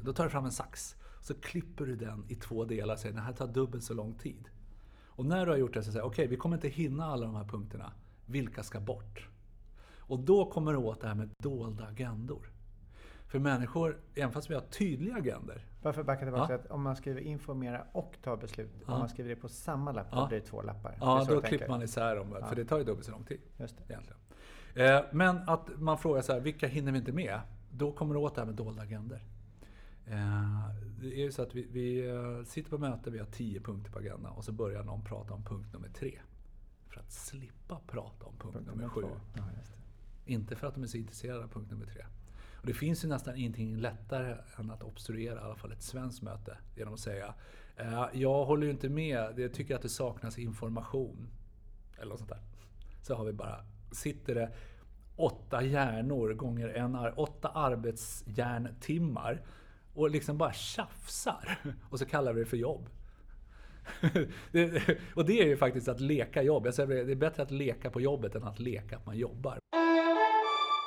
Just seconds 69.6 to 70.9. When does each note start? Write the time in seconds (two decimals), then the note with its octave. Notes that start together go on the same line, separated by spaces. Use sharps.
69.73 E4
70.16 A4
70.44 D6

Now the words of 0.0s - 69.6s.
Då tar du fram en sax, så klipper du den i två delar och säger, det här tar dubbelt så lång tid. Och när du har gjort det så säger okej, okay, vi kommer inte hinna alla de här punkterna. Vilka ska bort? Och då kommer du åt det här med dolda agendor. För människor, även fast vi har tydliga agender. Varför backa tillbaka ja. att om man skriver informera och ta beslut, ja. om man skriver det på samma lapp, då blir det två lappar. Ja, då klipper man isär dem, för det tar ju dubbelt så lång tid. Just det. Egentligen. Eh, men att man frågar så här, vilka hinner vi inte med? Då kommer det åt det här med dolda agender. Eh, det är ju så att vi, vi eh, sitter på möte, vi har tio punkter på agendan och så börjar någon prata om punkt nummer tre. För att slippa prata om punkt, punkt nummer, nummer sju. Ja, inte för att de är så intresserade av punkt nummer tre. Och det finns ju nästan ingenting lättare än att obstruera i alla fall ett svenskt möte genom att säga eh, Jag håller ju inte med, jag tycker att det saknas information. Eller något sånt där. Så har vi bara, sitter det åtta hjärnor gånger en, åtta arbetshjärntimmar och liksom bara tjafsar. Och så kallar vi det för jobb. och det är ju faktiskt att leka jobb. Jag säger det är bättre att leka på jobbet än att leka att man jobbar.